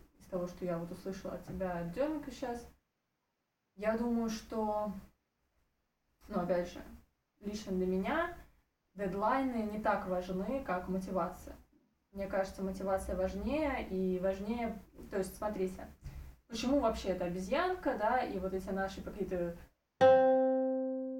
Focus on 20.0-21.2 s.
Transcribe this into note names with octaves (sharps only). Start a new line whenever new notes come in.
C4